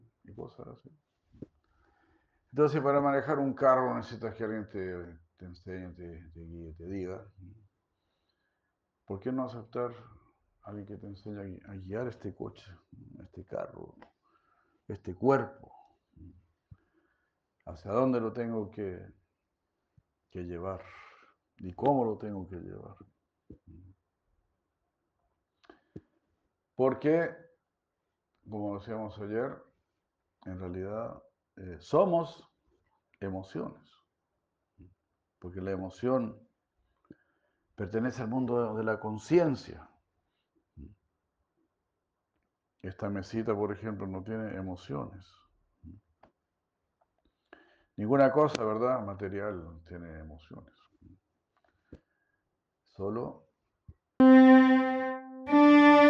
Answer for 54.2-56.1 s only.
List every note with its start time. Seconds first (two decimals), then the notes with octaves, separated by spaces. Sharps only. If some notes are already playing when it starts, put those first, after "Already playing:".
Already playing: C4
55.49 D4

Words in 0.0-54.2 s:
y cosas así. Entonces, para manejar un carro necesitas que alguien te, te enseñe, te, guíe, te diga. ¿Por qué no aceptar a alguien que te enseñe a guiar este coche, este carro? este cuerpo, hacia dónde lo tengo que, que llevar y cómo lo tengo que llevar. Porque, como decíamos ayer, en realidad eh, somos emociones. Porque la emoción pertenece al mundo de la conciencia. Esta mesita, por ejemplo, no tiene emociones. Ninguna cosa, ¿verdad? Material tiene emociones. Solo